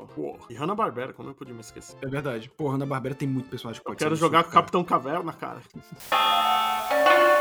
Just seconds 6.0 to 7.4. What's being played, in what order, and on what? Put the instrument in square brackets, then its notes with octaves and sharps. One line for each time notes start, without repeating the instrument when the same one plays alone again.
[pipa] A3 G#4 [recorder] G5
[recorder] F5
F#5
[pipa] C#4 [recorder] D5
[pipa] F4 F#4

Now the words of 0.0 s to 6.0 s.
Pô, e Hanna-Barbera, como eu podia me esquecer? É verdade. Pô, Hanna-Barbera tem muito personagem que pode Eu quero jogar com o Capitão Caverna, cara.